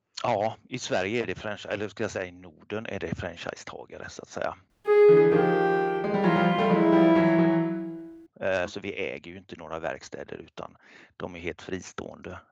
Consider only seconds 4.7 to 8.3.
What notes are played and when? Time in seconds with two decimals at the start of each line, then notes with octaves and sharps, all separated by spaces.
4.86 G#4
5.08 D3 E3
5.32 D#3 F3 G4
6.04 G#3
6.14 G3
6.24 E3 F#3 F4
6.36 F3 G3
6.58 G3 A3
6.70 F#3 G#3 E4
6.92 F3 G3
7.15 E3 F#3
7.38 E3 F#3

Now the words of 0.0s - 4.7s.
Ja, i Sverige är det franchise, eller ska jag säga i Norden är det franchisetagare så att säga.